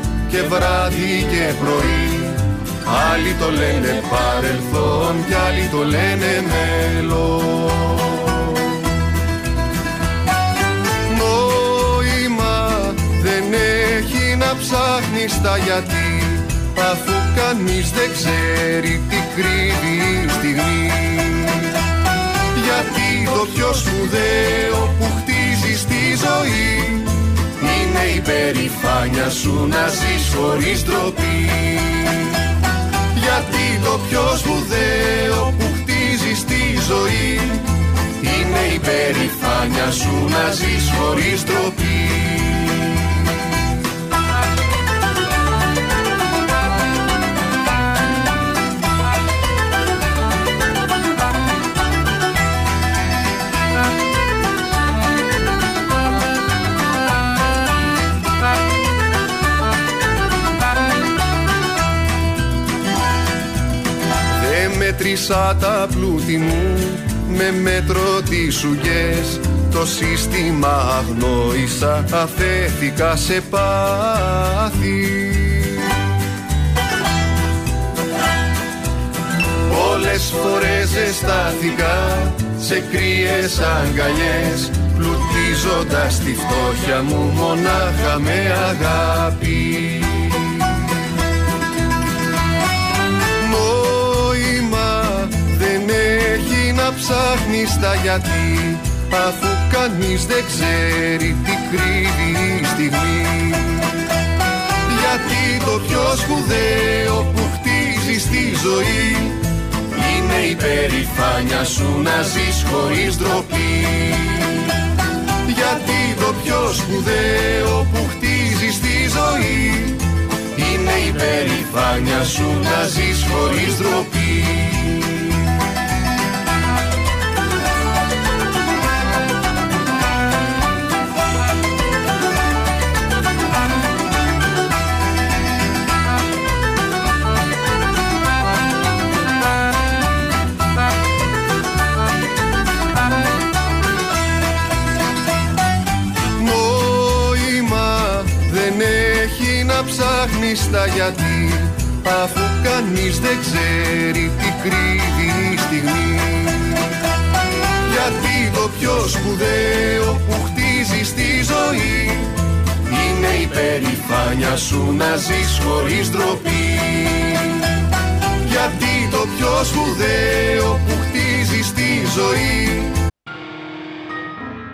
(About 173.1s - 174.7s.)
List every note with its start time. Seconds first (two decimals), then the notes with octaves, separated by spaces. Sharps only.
173.27 D#3 F3 F6
174.09 D#6 A#6
174.37 A#1 F2